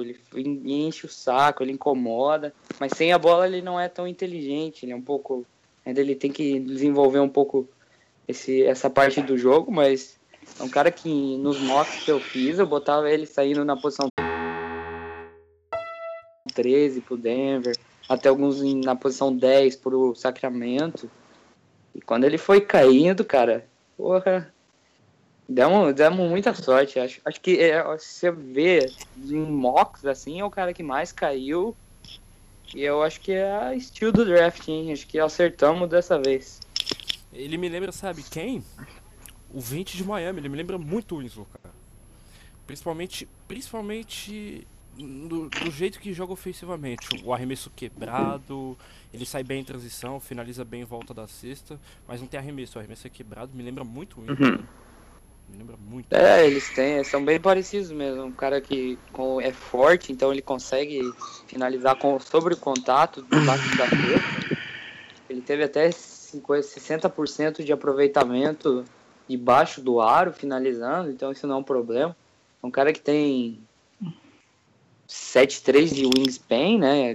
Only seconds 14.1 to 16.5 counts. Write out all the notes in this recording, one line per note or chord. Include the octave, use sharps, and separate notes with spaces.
E2
E5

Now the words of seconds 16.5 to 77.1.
13 pro Denver, até alguns na posição 10 pro Sacramento. E quando ele foi caindo, cara, porra. Demos, demos muita sorte. Acho, acho que é, você vê em mocks, assim, é o cara que mais caiu. E eu acho que é estilo do draft, hein? Acho que acertamos dessa vez. Ele me lembra, sabe quem? O 20 de Miami, ele me lembra muito o Winslow, cara. Principalmente, principalmente do, do jeito que joga ofensivamente. O arremesso quebrado, ele sai bem em transição, finaliza bem em volta da cesta, mas não tem arremesso. O arremesso é quebrado, me lembra muito o. Uhum. Me lembra muito. É, eles têm, são bem parecidos mesmo. Um cara que com, é forte, então ele consegue finalizar com, sobre o contato debaixo da cesta. Ele teve até 50, 60% de aproveitamento debaixo do aro, finalizando, então isso não é um problema. É um cara que tem 7'3 de wingspan, né?